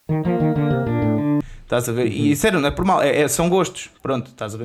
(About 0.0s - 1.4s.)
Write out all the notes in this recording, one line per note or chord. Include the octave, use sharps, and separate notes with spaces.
D#3
F3 A#3
D#3
D3 A#3
C3
A#2 D4
A2
D3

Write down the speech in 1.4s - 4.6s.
estás a ver? Uhum. E sério, não é por mal, é, é- são gostos, pronto, estás a ver?